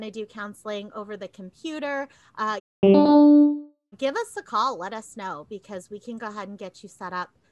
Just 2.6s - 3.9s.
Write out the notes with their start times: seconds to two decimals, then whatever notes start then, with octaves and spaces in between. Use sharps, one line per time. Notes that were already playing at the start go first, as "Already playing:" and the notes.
2.83 G3
2.94 D4
3.05 D4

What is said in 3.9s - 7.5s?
give us a call. Let us know because we can go ahead and get you set up